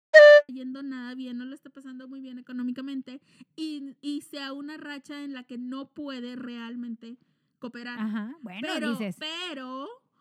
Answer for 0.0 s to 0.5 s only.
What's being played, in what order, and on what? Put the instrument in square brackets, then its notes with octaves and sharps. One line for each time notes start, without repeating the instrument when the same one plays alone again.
[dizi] D#5
D5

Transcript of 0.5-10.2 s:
yendo nada bien, no le está pasando muy bien económicamente y, y sea una racha en la que no puede realmente cooperar. Ajá, bueno, pero, dices. pero